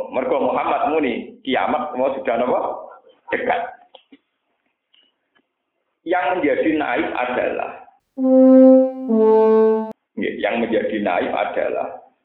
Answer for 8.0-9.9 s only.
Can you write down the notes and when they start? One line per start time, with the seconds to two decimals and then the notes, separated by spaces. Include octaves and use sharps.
8.19 C4
9.09 A3